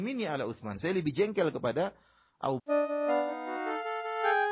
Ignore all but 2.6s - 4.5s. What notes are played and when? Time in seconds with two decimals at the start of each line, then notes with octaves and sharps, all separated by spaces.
2.69 D4 D#5
2.88 D4
3.07 B3 F5
3.27 D#4
3.47 F#4
3.66 A4
3.85 A4
4.04 A4
4.24 G#4 G5